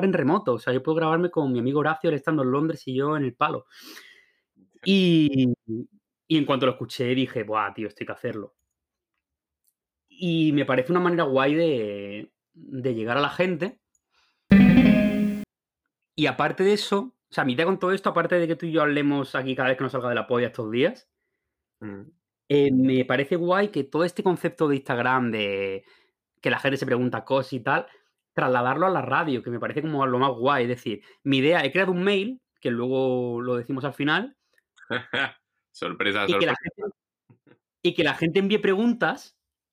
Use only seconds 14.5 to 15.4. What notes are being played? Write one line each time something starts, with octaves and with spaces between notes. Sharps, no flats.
G3
B3
F3
C4
G#3